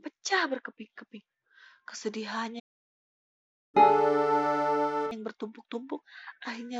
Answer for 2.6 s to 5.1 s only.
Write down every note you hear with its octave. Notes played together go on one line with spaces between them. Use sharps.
D3 D4 G#4 A4